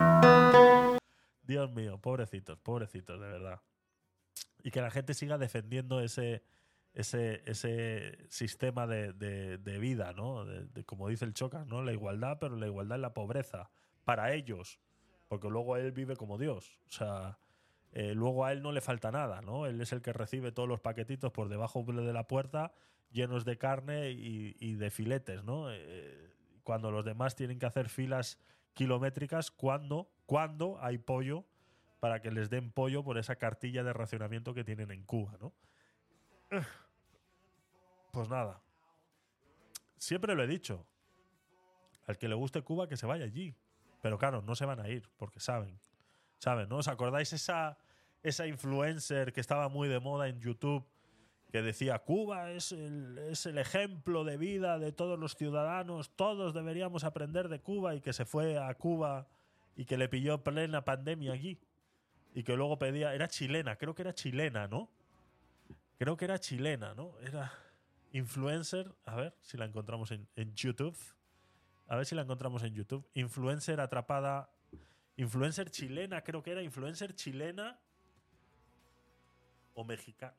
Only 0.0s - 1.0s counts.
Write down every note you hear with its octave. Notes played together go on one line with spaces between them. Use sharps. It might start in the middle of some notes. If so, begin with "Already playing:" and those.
Already playing: E2
B3
B3